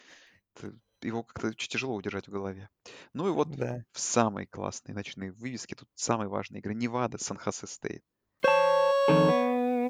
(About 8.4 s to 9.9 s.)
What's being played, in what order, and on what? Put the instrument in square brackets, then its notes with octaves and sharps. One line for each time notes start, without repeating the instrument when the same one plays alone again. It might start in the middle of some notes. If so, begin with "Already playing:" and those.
[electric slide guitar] C5 A5 [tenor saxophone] C#5
[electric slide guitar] F2 D#3 A4
B3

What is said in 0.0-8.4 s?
Это- его как-то очень тяжело удержать в голове. Ну и вот Да, в самые классные ночные вывески, тут самые важные игры. Невада, Сан-Хосе Стейт.